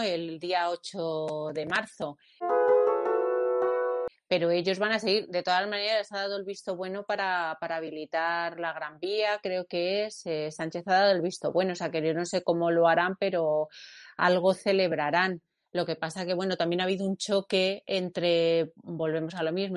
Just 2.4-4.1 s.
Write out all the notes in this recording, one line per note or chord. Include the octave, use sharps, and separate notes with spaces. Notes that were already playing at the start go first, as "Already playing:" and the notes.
Already playing: A3 F4
G#4 B4
G#4 B4
A4 C#5
F#4 A4
F#4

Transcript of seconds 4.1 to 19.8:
pero ellos van a seguir. De todas maneras, ha dado el visto bueno para, para habilitar la Gran Vía, creo que es. Eh, Sánchez ha dado el visto bueno, o sea, que yo no sé cómo lo harán, pero algo celebrarán. Lo que pasa que, bueno, también ha habido un choque entre, volvemos a lo mismo,